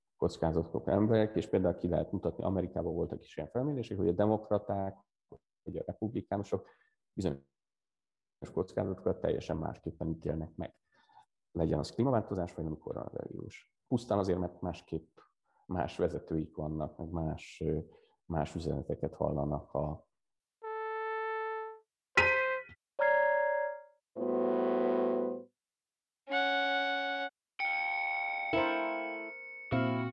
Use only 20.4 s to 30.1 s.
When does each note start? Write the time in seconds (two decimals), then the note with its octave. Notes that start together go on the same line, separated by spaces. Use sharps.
20.64 A4
22.17 C5 B6 D#7
22.99 C#5 D5 A#5 F6 G#6 C7
24.17 A2 G3 B3 F#4 B4 C5
26.28 C#4 F#5
27.60 F5 G5 C#7
28.53 A3 E4 A#4 C5
29.72 A#2 C4 E4 F#4 F5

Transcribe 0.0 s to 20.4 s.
kockázatok emberek, és például ki lehet mutatni, Amerikában voltak is ilyen felmérések, hogy a demokraták, vagy a republikánusok bizonyos kockázatokat teljesen másképpen ítélnek meg. Legyen az klímaváltozás, vagy a koronavírus. Pusztán azért, mert másképp más vezetőik vannak, meg más más üzeneteket hallanak a,